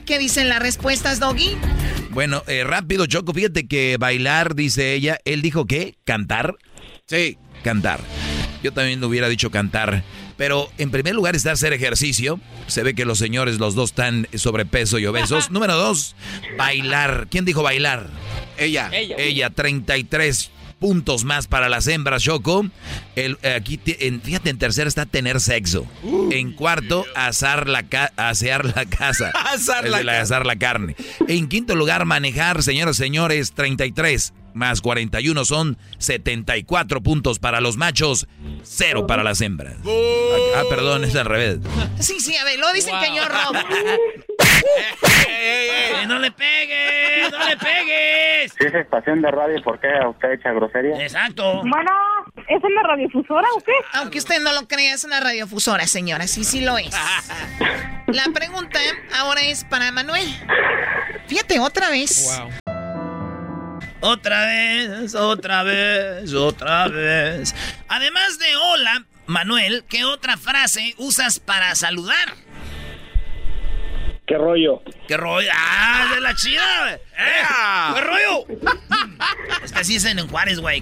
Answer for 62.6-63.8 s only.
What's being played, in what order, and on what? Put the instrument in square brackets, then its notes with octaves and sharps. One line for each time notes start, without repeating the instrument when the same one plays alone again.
[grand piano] F2 E5
E3 B3 D4
F2
E3 B3 D4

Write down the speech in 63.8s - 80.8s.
Otra vez, otra vez, otra vez. Además de hola, Manuel, ¿qué otra frase usas para saludar? ¿Qué rollo? ¿Qué rollo? ¡Ah, de la chida! ¿Qué rollo? es que así dicen en Juárez, güey.